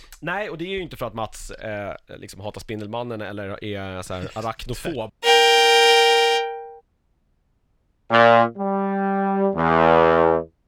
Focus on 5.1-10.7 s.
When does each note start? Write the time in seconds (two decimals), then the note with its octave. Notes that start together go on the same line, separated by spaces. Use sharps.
5.24 A#4 G5
8.11 A#2
8.57 G3
9.55 E2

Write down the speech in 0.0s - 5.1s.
Nej, och det är ju inte för att Mats eh, liksom hatar Spindelmannen eller är så här arachnofob.